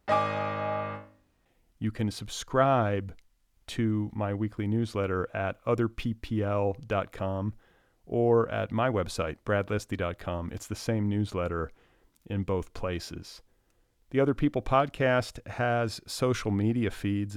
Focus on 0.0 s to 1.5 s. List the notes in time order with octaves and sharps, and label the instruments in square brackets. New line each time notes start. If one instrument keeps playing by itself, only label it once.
[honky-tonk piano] G#1 D#5 G#5 D6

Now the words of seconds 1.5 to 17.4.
You can subscribe to my weekly newsletter at otherppl.com or at my website, bradlisti.com. It's the same newsletter in both places. The Other People podcast has social media feeds.